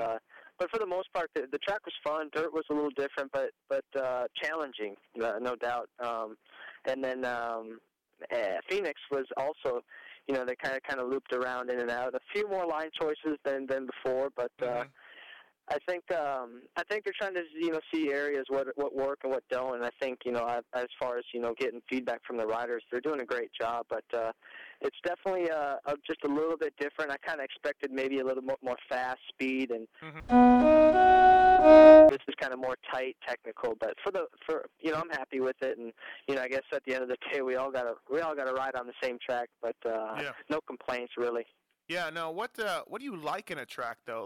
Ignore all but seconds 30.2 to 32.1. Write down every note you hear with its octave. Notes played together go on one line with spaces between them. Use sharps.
B3
D#4
F#4
D#4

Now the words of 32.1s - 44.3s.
this is kind of more tight technical. But for the for you know I'm happy with it, and you know I guess at the end of the day we all got to we all got to ride on the same track. But uh, Yeah. no complaints really. Yeah, no. What uh, what do you like in a track though?